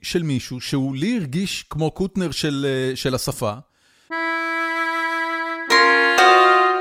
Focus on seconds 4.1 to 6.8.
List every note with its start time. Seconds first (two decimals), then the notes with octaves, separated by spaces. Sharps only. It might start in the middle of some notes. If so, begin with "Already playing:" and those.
4.11 E4
5.70 C#4 F4 A#4 C6
6.18 F#4 C5 D#5 F5